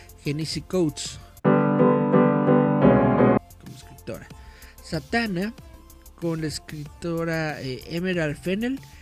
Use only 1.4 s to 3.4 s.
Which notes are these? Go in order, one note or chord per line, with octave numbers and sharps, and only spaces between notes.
D3 G3 B3
D3 G3 B3
D3 G3 B3
D3 G3 B3
C2 B2 G#3 C#4
B2 G#3 C#4